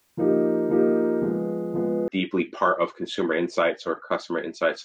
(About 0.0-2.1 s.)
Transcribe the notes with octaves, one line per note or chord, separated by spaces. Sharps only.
F3 A#3 D#4 G4
F3 A#3 D#4 G4
F3 G#3 B3
F3 G#3 B3